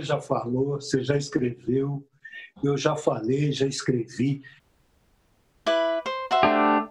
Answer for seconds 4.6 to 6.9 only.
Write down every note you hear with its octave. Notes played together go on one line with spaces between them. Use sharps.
E4 B4 D6
C5
F#4 C5 E5
A3 D4 G4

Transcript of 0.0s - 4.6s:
já falou, você já escreveu, eu já falei, já escrevi.